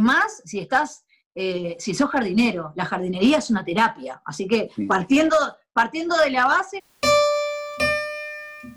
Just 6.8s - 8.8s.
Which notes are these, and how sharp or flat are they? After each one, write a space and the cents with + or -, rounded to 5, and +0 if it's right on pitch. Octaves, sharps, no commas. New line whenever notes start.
D5 +0
D5 +35